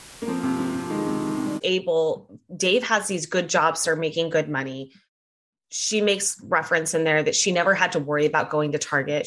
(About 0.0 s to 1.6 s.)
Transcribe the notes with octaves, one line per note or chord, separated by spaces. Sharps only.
A#3
F3 C4
C3
F3
C3
D#3 G#3
C3
D#3
C3
G3